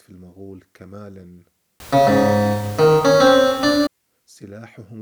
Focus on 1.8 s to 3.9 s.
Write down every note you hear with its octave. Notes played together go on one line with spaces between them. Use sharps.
C#3
G#2
D#3
C#4
C4
D4